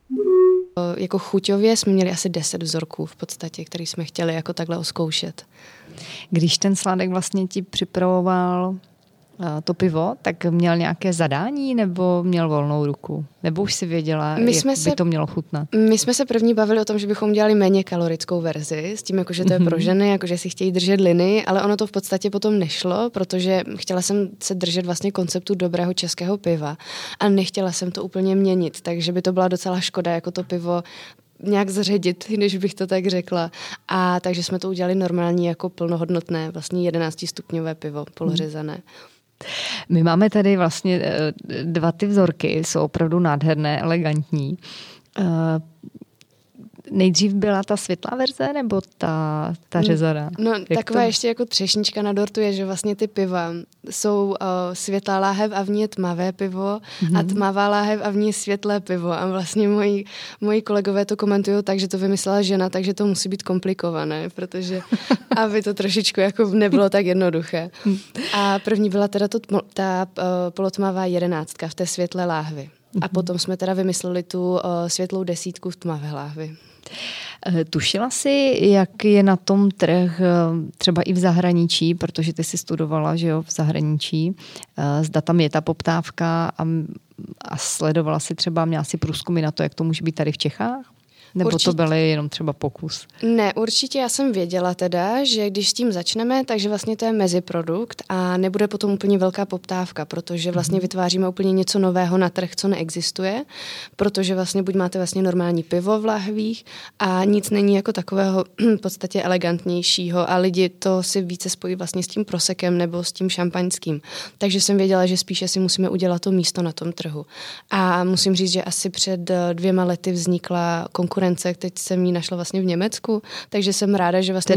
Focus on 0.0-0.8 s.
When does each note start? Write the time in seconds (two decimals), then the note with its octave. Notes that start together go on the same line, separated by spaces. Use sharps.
0.10 C4
0.18 G#4
0.25 F#4